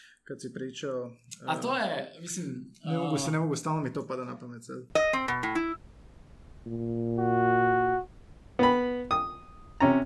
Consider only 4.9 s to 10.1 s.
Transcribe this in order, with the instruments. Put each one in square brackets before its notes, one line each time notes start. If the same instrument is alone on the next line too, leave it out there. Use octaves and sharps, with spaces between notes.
[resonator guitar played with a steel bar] D#5
C4
B2
A2
E4
[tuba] A#2
[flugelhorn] F#4
[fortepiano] B3 B5
D#6
C3 C#4 A#5